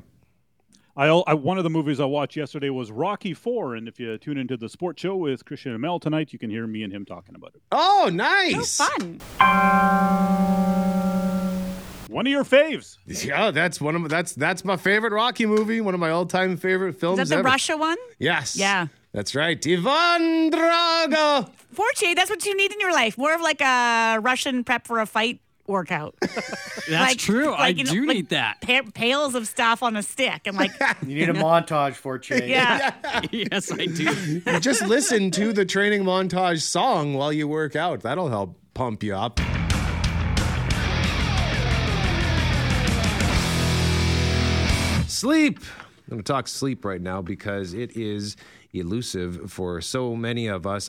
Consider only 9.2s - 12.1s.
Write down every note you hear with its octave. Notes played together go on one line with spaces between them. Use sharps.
F#3 G3 G5 C6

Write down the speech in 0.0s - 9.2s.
uh, I, I one of the movies I watched yesterday was Rocky Four, and if you tune into the sports show with Christian and Mel tonight, you can hear me and him talking about it. Oh, nice! Fun.